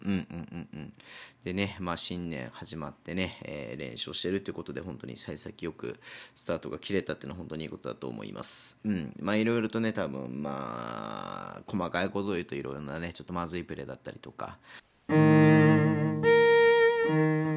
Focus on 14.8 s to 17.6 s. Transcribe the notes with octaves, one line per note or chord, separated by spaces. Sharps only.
A2 D#3
A#4
D#3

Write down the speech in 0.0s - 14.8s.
うんうんうんうん。でね、まあ、新年始まってね、えー連勝してるということで、本当に幸先よくスタートが切れたっていうのは本当にいいことだと思います。うん。まあ、いろいろとね、多分、まあ、細かいことを言うといろいろなね、ちょっとまずいプレーだったりとか、